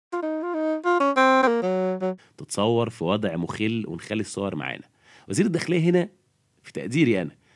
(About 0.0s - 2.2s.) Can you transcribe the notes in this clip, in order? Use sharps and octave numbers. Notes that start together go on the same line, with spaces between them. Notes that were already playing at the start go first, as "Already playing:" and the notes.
F4
D#4
F4
D#4
F4
C#4
C4
C4
A#3
F#3
F#3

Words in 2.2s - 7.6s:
تتصور في وضع مخل ونخلي الصور معانا. وزير الداخلية هنا في تقديري أنا